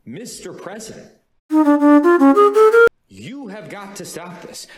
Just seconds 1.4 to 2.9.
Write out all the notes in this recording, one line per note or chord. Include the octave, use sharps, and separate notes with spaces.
D#4
D4
D4
F4
C#4
G#4
A4
A#4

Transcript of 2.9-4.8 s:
you have got to stop this.